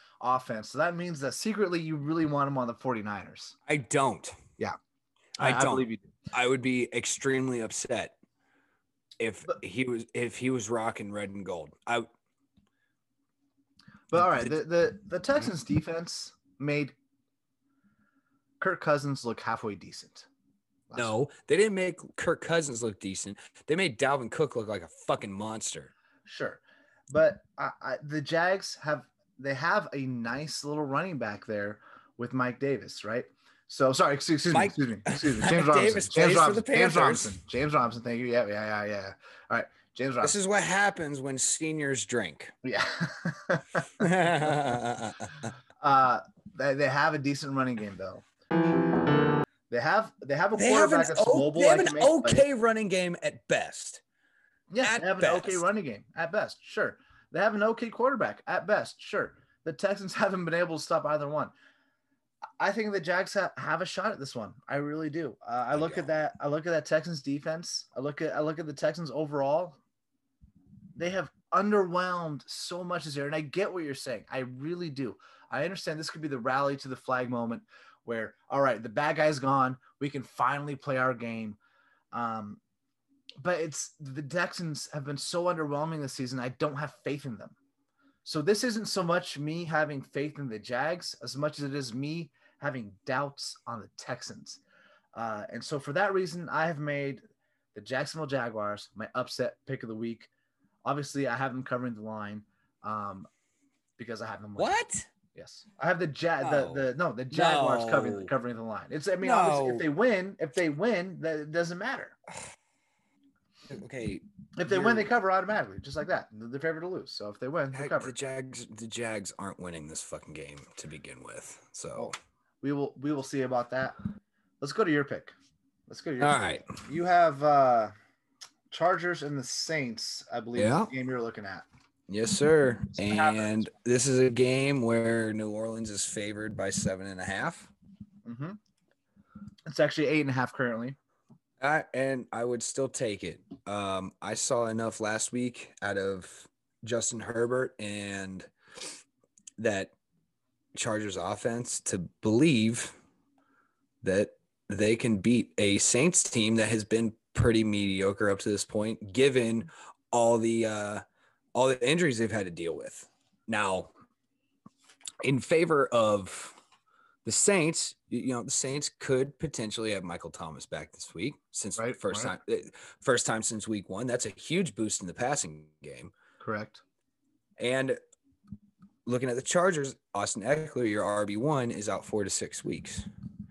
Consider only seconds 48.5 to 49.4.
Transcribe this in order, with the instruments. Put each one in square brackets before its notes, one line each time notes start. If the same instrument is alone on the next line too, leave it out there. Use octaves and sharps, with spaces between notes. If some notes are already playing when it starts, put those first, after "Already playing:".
[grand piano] E3 [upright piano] F3
[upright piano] C3
E2
[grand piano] D3
[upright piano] A#3